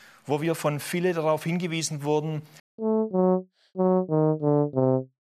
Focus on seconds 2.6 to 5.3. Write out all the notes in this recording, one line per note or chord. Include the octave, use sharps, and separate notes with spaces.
A3
F#3
F#3
D#3
D3
C3